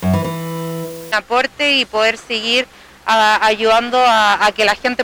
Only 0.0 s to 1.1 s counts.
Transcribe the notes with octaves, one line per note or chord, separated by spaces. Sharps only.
F#2
E3
E3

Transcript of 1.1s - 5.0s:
aporte y poder seguir ayudando a que la gente